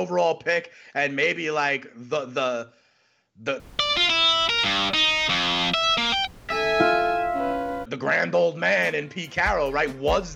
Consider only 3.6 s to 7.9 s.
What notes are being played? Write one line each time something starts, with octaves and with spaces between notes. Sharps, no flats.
D5
F4
E4
A#4
G2
D#4
F2
E5
A#3
G5
A4 E5 G#5
F4
C#4 B4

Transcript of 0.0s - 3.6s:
overall pick, and maybe like the the the,